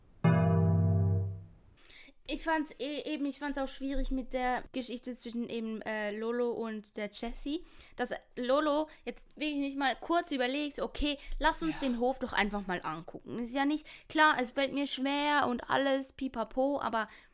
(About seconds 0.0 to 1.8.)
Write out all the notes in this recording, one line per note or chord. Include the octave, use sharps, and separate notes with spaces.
G2 A#2 E3